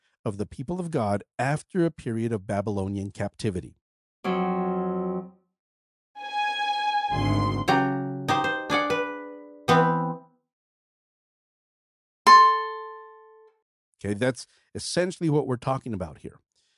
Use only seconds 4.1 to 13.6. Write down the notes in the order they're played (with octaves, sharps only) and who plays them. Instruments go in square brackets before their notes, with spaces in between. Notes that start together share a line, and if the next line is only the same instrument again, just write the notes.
[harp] F2 F#3
[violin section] G#5
[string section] G#1 D2 C6
[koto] C#3 F#3 G4 A#5
D#4 G4 C5
C5
D4 G#4 D5 F#5
B4
E3 B3 C4
[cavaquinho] A4 C6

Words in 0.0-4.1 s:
of the people of God after a period of Babylonian captivity.